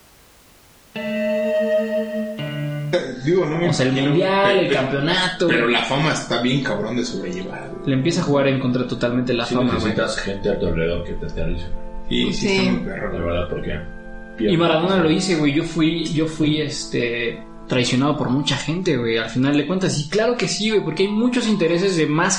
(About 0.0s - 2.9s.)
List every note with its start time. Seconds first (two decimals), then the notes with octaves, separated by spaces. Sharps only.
0.96 A3 D#5
2.39 D3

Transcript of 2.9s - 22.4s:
está- digo, no me O sea, el mundial, pero- el pero- campeonato. Pero la fama está bien cabrón de sobrellevar, güey. Le empieza a jugar en contra totalmente la Sí fama, güey. necesitas gente a tu alrededor que te aterrice. Sí, sí, Sí. está muy perro, La la verdad, porque... Y Maradona lo hice, güey. Yo fui, yo fui, este, traicionado por mucha gente, güey. Al final de cuentas, y claro que sí, güey, porque hay muchos intereses de más